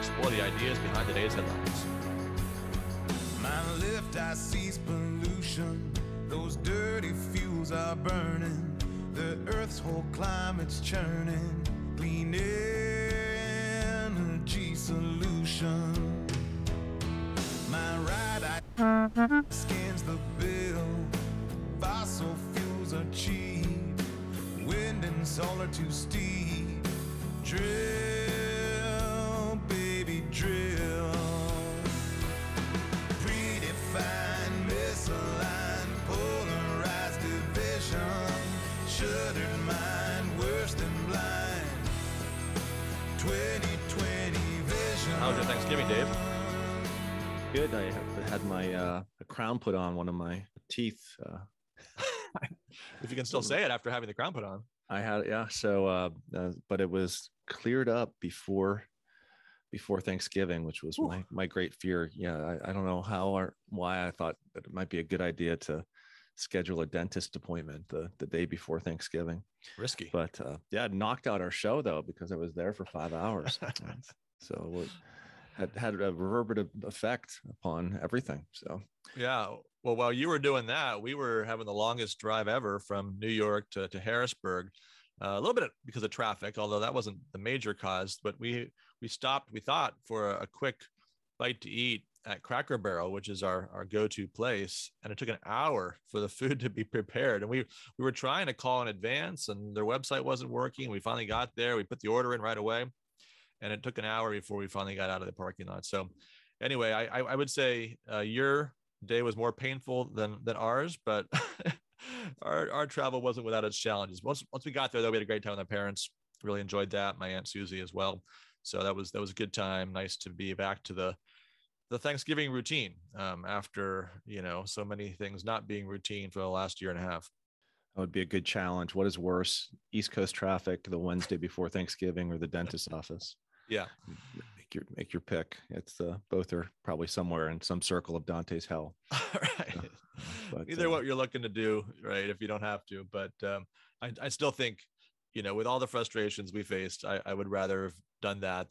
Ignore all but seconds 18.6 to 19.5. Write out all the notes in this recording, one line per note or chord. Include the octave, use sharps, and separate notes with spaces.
A#3
A3
A#3
D4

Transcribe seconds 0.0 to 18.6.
explore the ideas behind today's headlines. My left eye sees pollution. Those dirty fuels are burning. The earth's whole climate's churning. Clean energy solution. My right eye